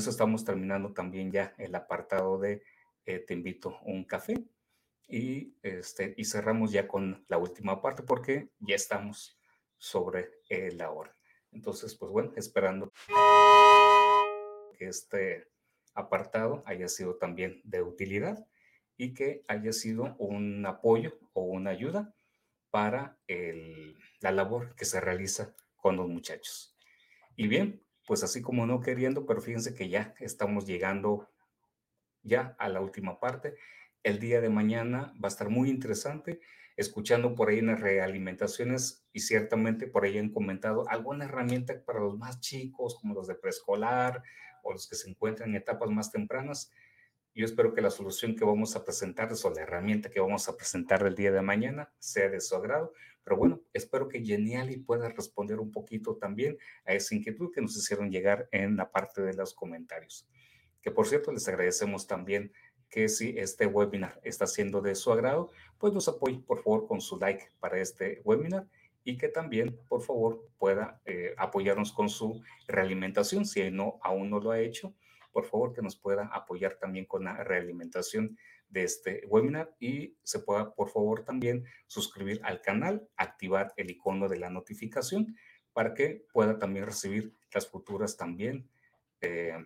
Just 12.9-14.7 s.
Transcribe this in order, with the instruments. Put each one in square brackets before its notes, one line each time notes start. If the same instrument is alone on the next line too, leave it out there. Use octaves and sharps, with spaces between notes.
[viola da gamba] G#4 D#5 [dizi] B5